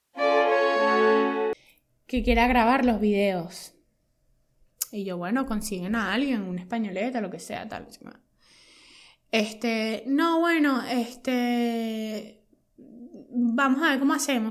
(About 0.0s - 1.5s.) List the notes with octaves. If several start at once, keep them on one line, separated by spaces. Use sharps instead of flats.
C#4 F4 A4 D5
C#5
A3 C#4 F#4 A4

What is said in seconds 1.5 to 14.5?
que quiera grabar los videos. Y yo, bueno, consiguen a alguien, una españoleta, lo que sea, tal. Este, no, bueno, este, vamos a ver cómo hacemos.